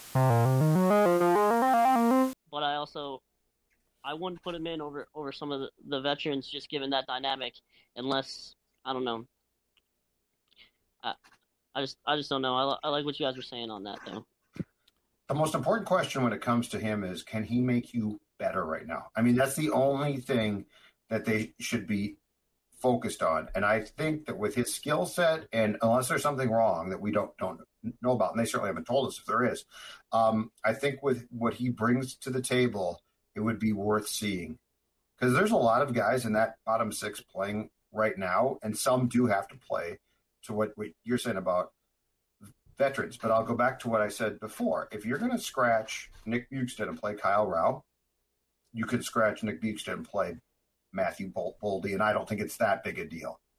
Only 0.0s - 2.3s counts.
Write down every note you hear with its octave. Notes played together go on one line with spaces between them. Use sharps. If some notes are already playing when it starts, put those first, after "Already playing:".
C3
A#2
C3
D#3
F#3
G#3
F3
F3
G#3
A#3
C4
A#3
C4
A#3
C4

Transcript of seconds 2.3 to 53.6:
but I also I wouldn't put him in over over some of the, the veterans, just given that dynamic. Unless I don't know. I I just I just don't know. I, I like what you guys were saying on that though. The most important question when it comes to him is can he make you better right now? I mean, that's the only thing that they should be focused on. And I think that with his skill set, and unless there's something wrong that we don't don't know about, and they certainly haven't told us if there is, um, I think with what he brings to the table, it would be worth seeing. Because there's a lot of guys in that bottom six playing right now, and some do have to play to what, what you're saying about veterans. But I'll go back to what I said before. If you're going to scratch Nick Bjugstad and play Kyle Rau, you could scratch Nick Bjugstad and play Matthew Bol- Boldy, and I don't think it's that big a deal.